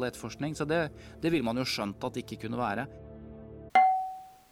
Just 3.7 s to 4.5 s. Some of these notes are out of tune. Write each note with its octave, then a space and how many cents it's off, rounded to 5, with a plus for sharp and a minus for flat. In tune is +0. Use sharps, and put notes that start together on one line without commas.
F#5 +35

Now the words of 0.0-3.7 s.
all etterforskning. Så det, det ville man jo skjønt at det ikke kunne være.